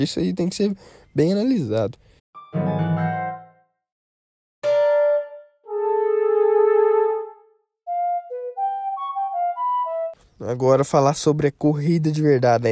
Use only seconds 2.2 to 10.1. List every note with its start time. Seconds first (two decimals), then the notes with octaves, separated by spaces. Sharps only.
2.35 D6
2.52 G#2 D#3 F3 F#3 A3 B3
2.66 G#2 G#5 A5
2.79 E3 F#6 C#7
2.96 F5 F#5 E6 G6 A#6 C#7
3.13 C5
4.63 D4 A#4
5.67 G#4 A4
7.86 F5
8.30 B4
8.56 G5
8.96 C#6
9.15 G5
9.32 F5
9.55 B5
9.85 E5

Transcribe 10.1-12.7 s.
Agora falar sobre a corrida de verdade, né?